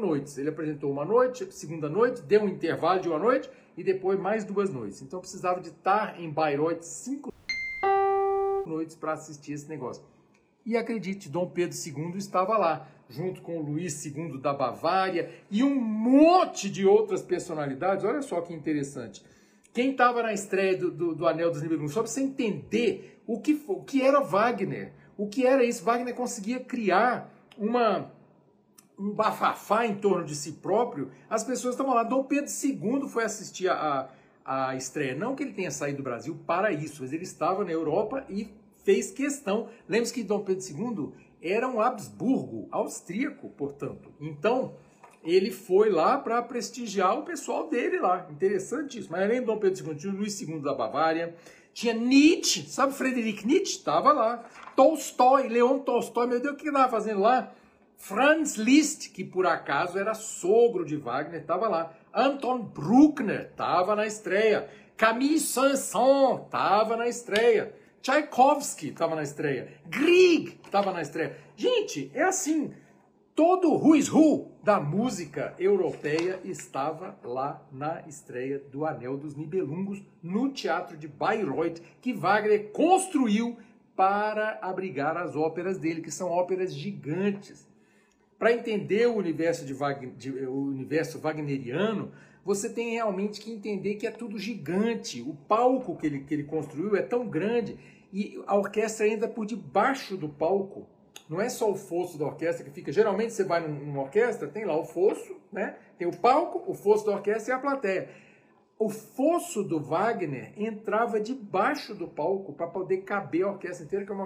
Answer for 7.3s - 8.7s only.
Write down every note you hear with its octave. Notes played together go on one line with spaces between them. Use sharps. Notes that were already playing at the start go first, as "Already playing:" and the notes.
C7
G4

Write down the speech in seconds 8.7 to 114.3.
noites para assistir esse negócio. E acredite, Dom Pedro II estava lá, junto com o Luís II da Bavária e um monte de outras personalidades. Olha só que interessante. Quem estava na estreia do, do, do, Anel dos Nibelungos, só para você entender o que, o que era Wagner, o que era isso. Wagner conseguia criar uma, um bafafá em torno de si próprio. As pessoas estavam lá. Dom Pedro II foi assistir a, a, a estreia. Não que ele tenha saído do Brasil para isso, mas ele estava na Europa e fez questão. Lembre-se que Dom Pedro II era um Habsburgo, austríaco, portanto. Então, ele foi lá para prestigiar o pessoal dele lá. Interessante isso. Mas além do Dom Pedro II, tinha o Luís II da Bavária, tinha Nietzsche, sabe Friedrich Nietzsche? Estava lá. Tolstói, Leon Tolstói, meu Deus, o que estava fazendo lá? Franz Liszt, que por acaso era sogro de Wagner, estava lá. Anton Bruckner estava na estreia. Camille Saint-Saëns estava na estreia. Tchaikovsky estava na estreia. Grieg estava na estreia. Gente, é assim todo who is who da música europeia estava lá na estreia do Anel dos Nibelungos, no Teatro de Bayreuth, que Wagner construiu para abrigar as óperas dele, que são óperas gigantes. Para entender o universo, de Wagner, de, o universo wagneriano, você tem realmente que entender que é tudo gigante. O palco que ele, que ele construiu é tão grande e a orquestra entra por debaixo do palco. Não é só o fosso da orquestra que fica. Geralmente você vai numa orquestra, tem lá o fosso, né? Tem o palco, o fosso da orquestra e a plateia. O fosso do Wagner entrava debaixo do palco para poder caber a orquestra inteira, que é uma